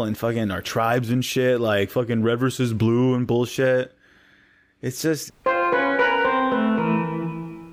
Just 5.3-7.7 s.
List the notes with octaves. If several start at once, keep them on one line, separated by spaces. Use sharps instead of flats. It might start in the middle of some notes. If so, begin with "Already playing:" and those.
F4 C5
C#4 B4
A#4 B4
C4 C5
A3 B4
E3 A#4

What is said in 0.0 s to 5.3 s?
and fucking our tribes and shit, like fucking red versus blue and bullshit it's just